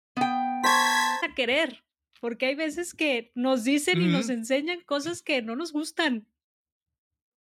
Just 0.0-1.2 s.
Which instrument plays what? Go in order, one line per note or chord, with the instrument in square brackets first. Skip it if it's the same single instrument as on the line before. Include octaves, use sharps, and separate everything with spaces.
[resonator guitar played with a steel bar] B3 G5
[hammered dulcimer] C5 A#5 C#6 [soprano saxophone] A5 [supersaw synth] G#6 B6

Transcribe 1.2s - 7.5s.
a querer, porque hay veces que nos dicen y nos enseñan cosas que no nos gustan.